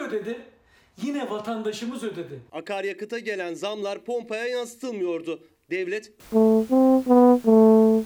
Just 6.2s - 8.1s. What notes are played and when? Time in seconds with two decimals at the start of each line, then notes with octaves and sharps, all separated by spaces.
6.33 A3
6.71 C4
7.08 B3
7.46 A3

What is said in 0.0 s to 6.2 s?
ödedi? Yine vatandaşımız ödedi. Akaryakıta gelen zamlar pompaya yansıtılmıyordu. Devlet